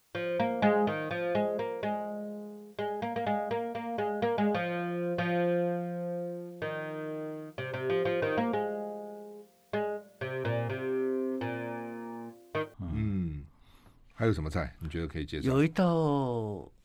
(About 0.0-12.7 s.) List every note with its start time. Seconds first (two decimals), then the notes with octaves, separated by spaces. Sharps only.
0.15 F3
0.40 A#3
0.62 G#3
0.87 D#3
1.11 F3
1.35 G#3
1.59 A#3
1.83 G#3
2.79 G#3
3.02 A#3
3.16 A#3
3.27 G#3
3.51 A#3
3.75 A#3
3.98 G#3
4.22 A#3
4.38 G#3
4.55 F3
5.18 F3
6.62 D#3
7.58 C3
7.74 C3
7.90 F3
8.05 F3
8.22 D#3
8.37 A#3
8.53 G#3
9.73 G#3
10.21 C3
10.45 A#2
10.70 C3
11.41 A#2
12.55 D#3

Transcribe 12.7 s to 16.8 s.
嗯，还有什么菜你觉得可以介绍？有一道